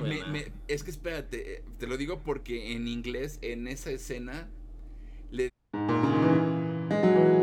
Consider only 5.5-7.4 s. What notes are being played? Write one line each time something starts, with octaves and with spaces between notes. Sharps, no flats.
G#2
A#2
C#3
D#3
E3
G#3
F#3
E3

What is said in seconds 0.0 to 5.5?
me, me, es, que espérate, eh, te lo digo porque en inglés, en esa escena, le